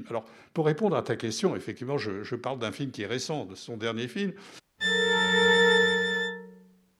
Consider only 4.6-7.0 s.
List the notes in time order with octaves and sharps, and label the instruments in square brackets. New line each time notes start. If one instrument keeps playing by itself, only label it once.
[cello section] F#3 A4 A#4 [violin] A6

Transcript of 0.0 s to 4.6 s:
Alors, pour répondre à ta question, effectivement, je, je parle d'un film qui est récent, de son dernier film,